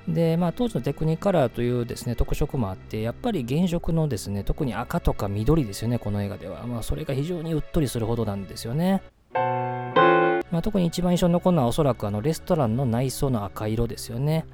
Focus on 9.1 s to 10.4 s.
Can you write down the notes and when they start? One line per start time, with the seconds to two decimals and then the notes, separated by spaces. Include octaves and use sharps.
9.35 B2 C5 F#5 A5
9.96 E3 C#4 F4 A4 C5 G5 F#6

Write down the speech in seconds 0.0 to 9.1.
で、まあ、当時のテクニカラーというですね、特色もあって、やっぱり原色のですね、特に赤とか緑ですよね、この映画では。まあ、それが非常にうっとりするほどなんですよね。